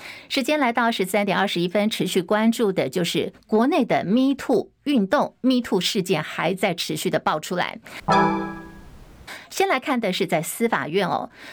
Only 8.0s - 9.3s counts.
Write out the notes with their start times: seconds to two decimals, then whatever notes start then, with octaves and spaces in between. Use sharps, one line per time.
8.08 E3 G3 A4 B4 G#5 D6